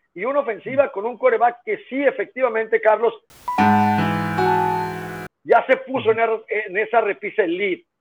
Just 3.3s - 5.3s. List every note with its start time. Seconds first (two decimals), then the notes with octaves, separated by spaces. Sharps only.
3.48 B5
3.58 G#2 F#5 A5
3.98 E3
4.38 F#4 G#5
4.46 A5